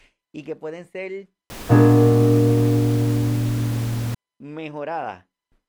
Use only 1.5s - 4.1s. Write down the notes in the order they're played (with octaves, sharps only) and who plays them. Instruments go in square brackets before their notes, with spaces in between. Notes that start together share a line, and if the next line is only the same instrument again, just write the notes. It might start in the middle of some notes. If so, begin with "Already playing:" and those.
[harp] A#2 G#3 B3 D4 F#4 G#4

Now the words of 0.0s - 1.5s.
y que pueden ser